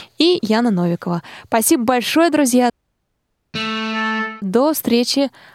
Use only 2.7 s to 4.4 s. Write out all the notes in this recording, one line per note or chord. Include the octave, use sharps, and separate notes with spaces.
A3
A4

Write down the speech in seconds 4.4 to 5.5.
До встречи